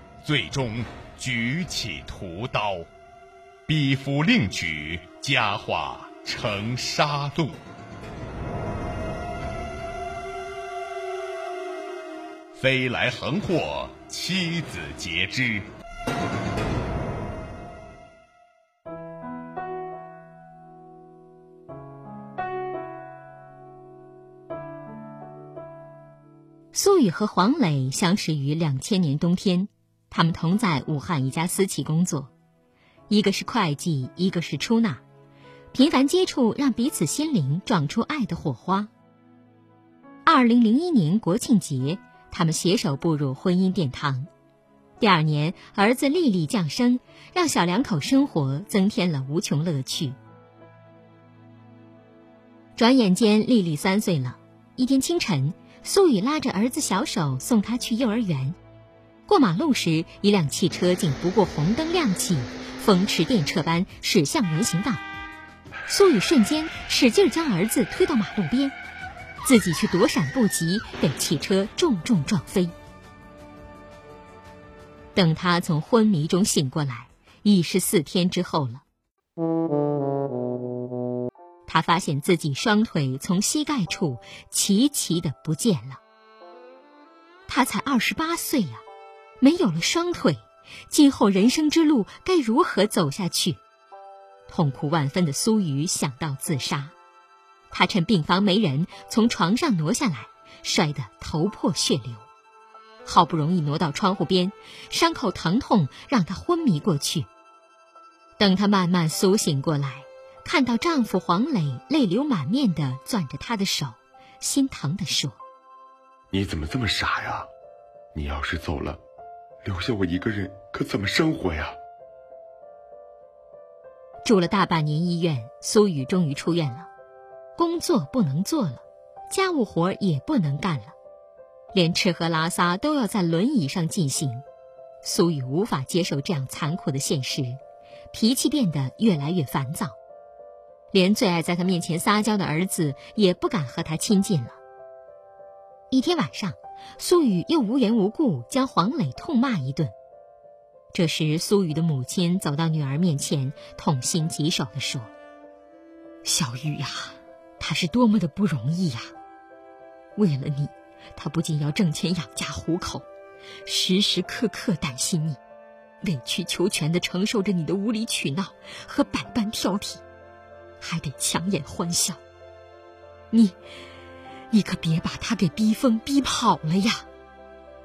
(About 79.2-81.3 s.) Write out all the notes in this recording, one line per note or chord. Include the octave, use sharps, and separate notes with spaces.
E3
D3
C#3
B2
B2
B2